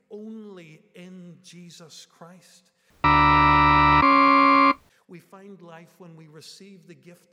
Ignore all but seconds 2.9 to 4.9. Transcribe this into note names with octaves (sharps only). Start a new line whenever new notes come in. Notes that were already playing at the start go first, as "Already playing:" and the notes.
D2 A#5 B5 D6 E6
C#4 C6 D6